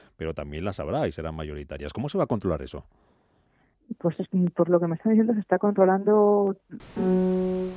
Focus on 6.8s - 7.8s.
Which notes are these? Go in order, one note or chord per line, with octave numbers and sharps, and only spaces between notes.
F#3